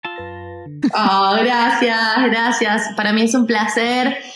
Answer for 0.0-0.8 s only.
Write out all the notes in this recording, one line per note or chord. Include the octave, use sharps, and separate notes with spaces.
F4 A5 E6
F#2 B4 A#6
D3